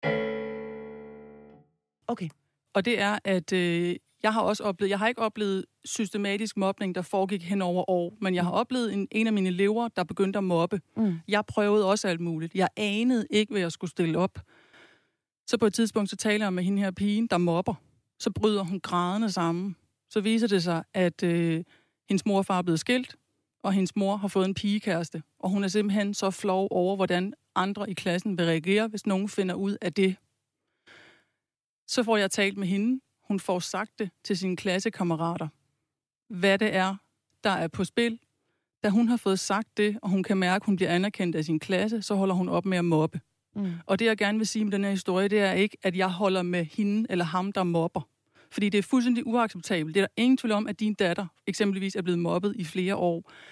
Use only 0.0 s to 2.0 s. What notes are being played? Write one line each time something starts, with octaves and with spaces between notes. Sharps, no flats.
D2 D3 C#4 B4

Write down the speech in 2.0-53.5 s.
Okay. Og det er, at øh, jeg har også oplevet, jeg har ikke oplevet systematisk mobning, der foregik hen over år, men jeg har oplevet en, en af mine elever, der begyndte at mobbe. Mm. Jeg prøvede også alt muligt. Jeg anede ikke, hvad jeg skulle stille op. Så på et tidspunkt, så taler jeg med hende her pigen, der mobber. Så bryder hun grædende sammen. Så viser det sig, at øh, hendes mor og far er blevet skilt, og hendes mor har fået en pigekæreste. Og hun er simpelthen så flov over, hvordan andre i klassen vil reagere, hvis nogen finder ud af det. Så får jeg talt med hende. Hun får sagt det til sine klassekammerater. Hvad det er, der er på spil. Da hun har fået sagt det, og hun kan mærke, at hun bliver anerkendt af sin klasse, så holder hun op med at mobbe. Mm. Og det, jeg gerne vil sige med den her historie, det er ikke, at jeg holder med hende eller ham, der mobber. Fordi det er fuldstændig uacceptabelt. Det er der ingen tvivl om, at din datter eksempelvis er blevet mobbet i flere år.